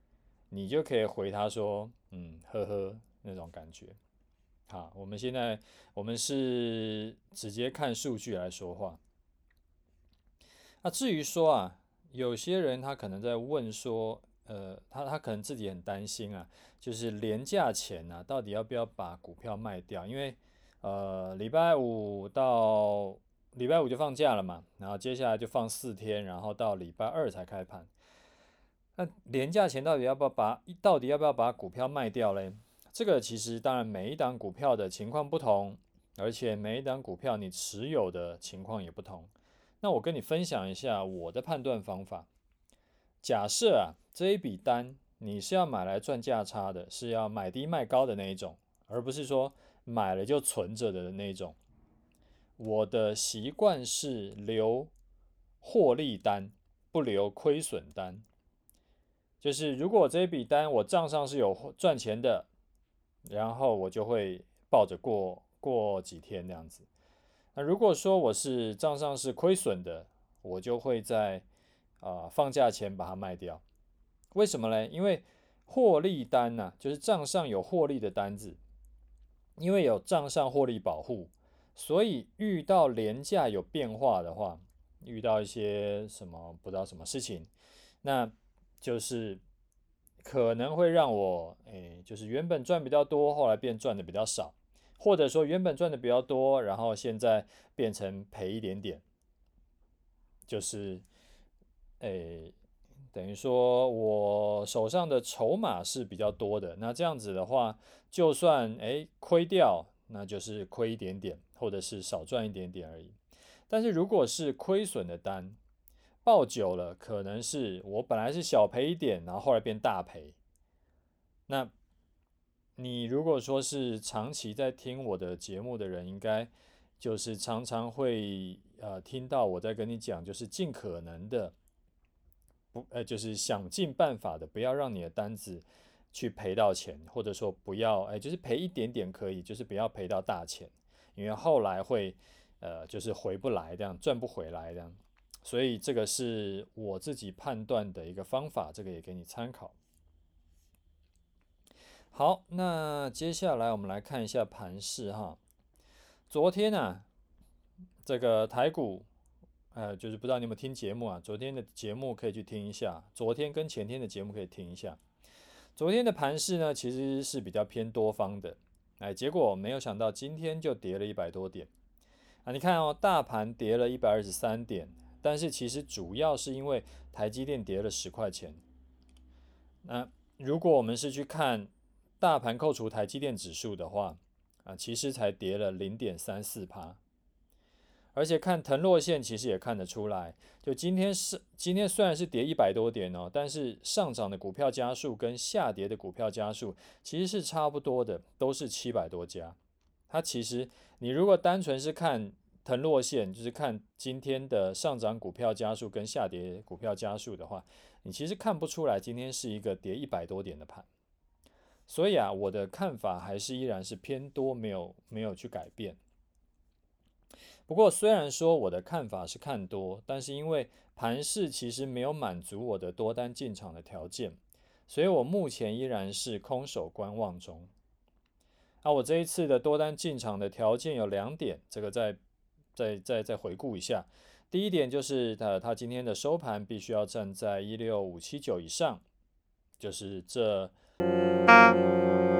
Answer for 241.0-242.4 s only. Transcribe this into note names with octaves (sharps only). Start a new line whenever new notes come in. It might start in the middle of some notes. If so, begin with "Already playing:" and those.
Already playing: F#2 F3
A#3